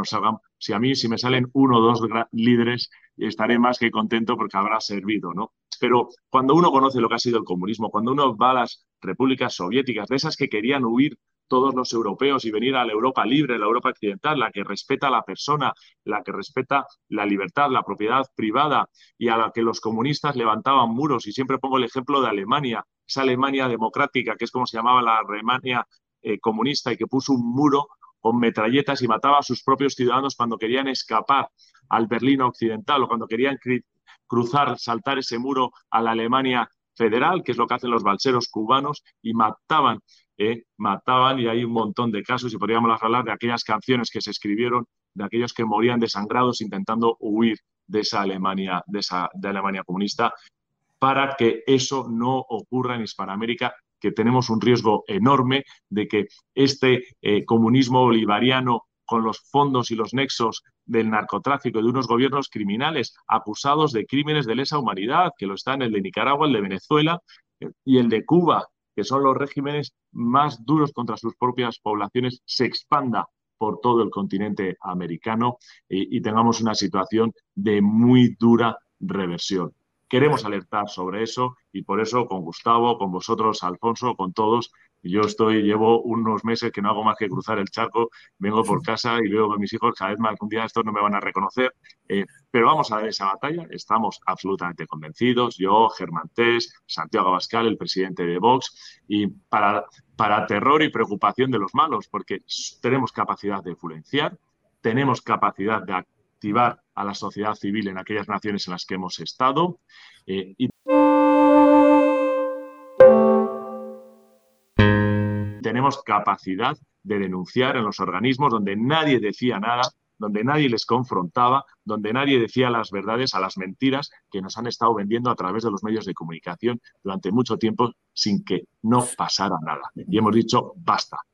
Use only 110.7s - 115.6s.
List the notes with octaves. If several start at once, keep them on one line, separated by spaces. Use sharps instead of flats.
D4 C5
A3 G4 C5
G#2